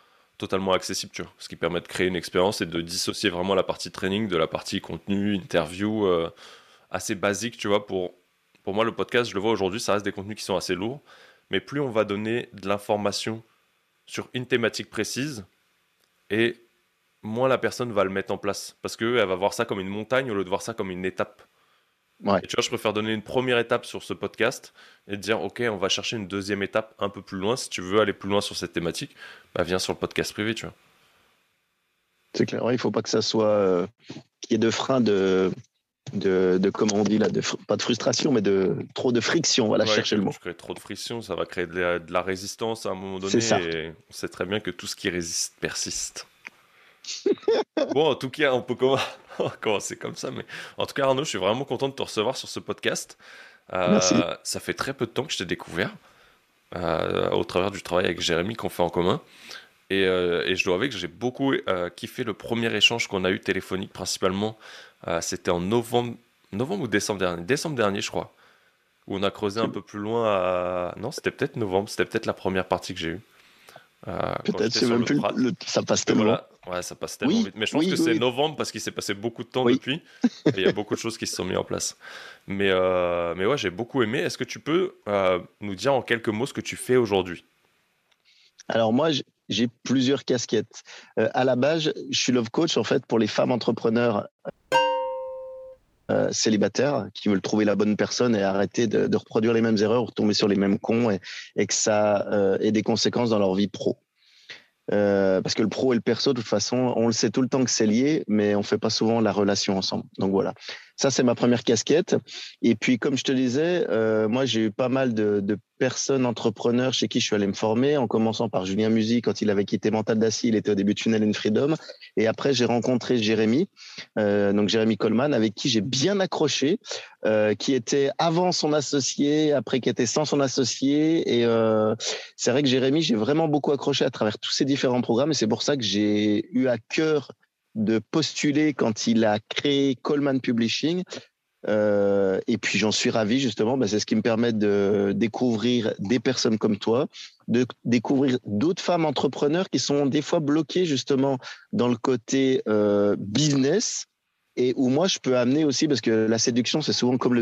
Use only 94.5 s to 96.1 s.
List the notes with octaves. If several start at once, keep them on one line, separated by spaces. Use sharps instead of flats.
C5 A#5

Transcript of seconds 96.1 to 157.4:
célibataires qui veulent trouver la bonne personne et arrêter de, de reproduire les mêmes erreurs, retomber sur les mêmes cons et, et que ça ait des conséquences dans leur vie pro. Euh, parce que le pro et le perso, de toute façon, on le sait tout le temps que c'est lié, mais on fait pas souvent la relation ensemble. Donc voilà. Ça, c'est ma première casquette. Et puis, comme je te disais, euh, moi, j'ai eu pas mal de, de, personnes entrepreneurs chez qui je suis allé me former, en commençant par Julien Musy, quand il avait quitté Mental d'Acier, il était au début de Funnel and Freedom. Et après, j'ai rencontré Jérémy, euh, donc Jérémy Coleman, avec qui j'ai bien accroché, euh, qui était avant son associé, après qui était sans son associé. Et euh, c'est vrai que Jérémy, j'ai vraiment beaucoup accroché à travers tous ces différents programmes. Et c'est pour ça que j'ai eu à cœur de postuler quand il a créé Coleman Publishing. Euh, et puis j'en suis ravi justement, bah, c'est ce qui me permet de découvrir des personnes comme toi, de découvrir d'autres femmes entrepreneurs qui sont des fois bloquées justement dans le côté euh, business et où moi je peux amener aussi parce que la séduction c'est souvent comme le